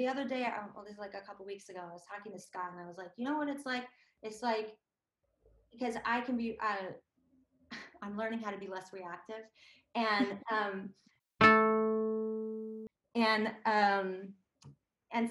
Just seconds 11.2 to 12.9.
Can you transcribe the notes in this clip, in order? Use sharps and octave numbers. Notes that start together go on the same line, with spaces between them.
A3 A4